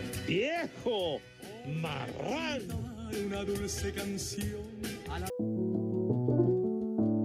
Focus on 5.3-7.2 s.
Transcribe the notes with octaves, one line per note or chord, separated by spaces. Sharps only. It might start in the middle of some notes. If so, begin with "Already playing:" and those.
Already playing: B4
A2
F#3
A2
F#3
B2
B2 D4
F4
F#3 F#4
A3
A3
A2 D4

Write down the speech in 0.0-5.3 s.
¡Viejo! ¡Marrano! Una dulce canción a la